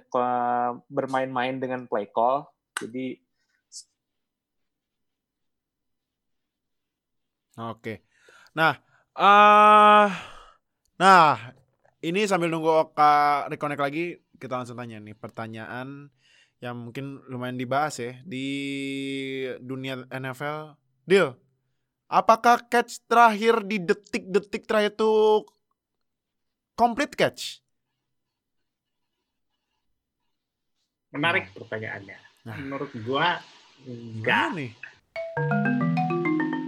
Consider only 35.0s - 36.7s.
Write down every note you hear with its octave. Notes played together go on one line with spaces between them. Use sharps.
E5
D3
G#3
B3
E3
F#5
F4
D#4
C4
C4